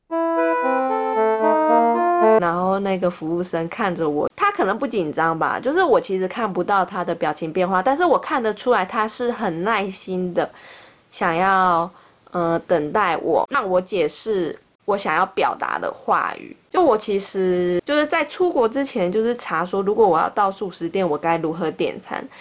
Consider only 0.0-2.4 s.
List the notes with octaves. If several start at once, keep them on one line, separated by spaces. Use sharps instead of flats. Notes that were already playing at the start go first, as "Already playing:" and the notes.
E4
B4
C4
A4
A3
D#4
A#3
F4
A3